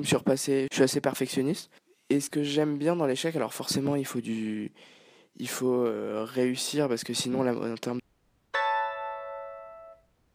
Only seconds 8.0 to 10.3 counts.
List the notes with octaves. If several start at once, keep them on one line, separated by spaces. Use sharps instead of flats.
B4 C#5 E5 A5